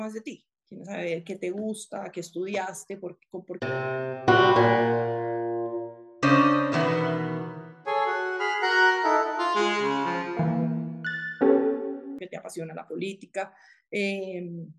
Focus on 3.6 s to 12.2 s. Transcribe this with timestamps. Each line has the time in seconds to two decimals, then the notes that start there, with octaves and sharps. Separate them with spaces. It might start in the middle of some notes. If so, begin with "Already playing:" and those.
3.62 C3
4.28 C3 G3 C4 F#4
4.56 A#2
6.23 C#3 C#4 D4 C5 D5 D#5
6.72 B2 D#3 E3 B3
7.86 G#4 A4 C#5 G#5
8.06 F#4
8.39 G#4 B5 F6
8.62 F#4 A#4 F#5 A#5 F#6
9.04 D#4 E4 A4
9.39 F4
9.55 G#3
9.82 C#3
10.05 F3
10.37 E3 A#3
11.04 F#6 A6
11.41 B3 C#4 G4 A4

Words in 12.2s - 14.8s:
qué te apasiona la política. Eh,